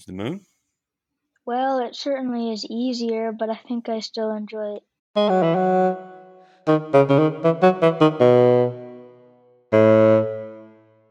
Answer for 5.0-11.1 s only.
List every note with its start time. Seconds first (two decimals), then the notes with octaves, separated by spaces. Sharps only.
5.16 G#3
5.29 F#3
5.42 E3
5.55 F#3
6.68 D#3
6.93 C#3
7.10 C#3
7.19 D#3
7.44 E3
7.63 F#3
7.82 E3
8.01 D#3
8.20 B2
9.72 A2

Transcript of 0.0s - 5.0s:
Is the moon? Well, it certainly is easier, but I think I still enjoy